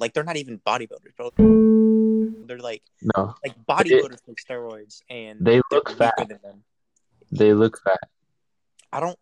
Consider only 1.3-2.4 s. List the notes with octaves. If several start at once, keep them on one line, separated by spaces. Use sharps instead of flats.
A3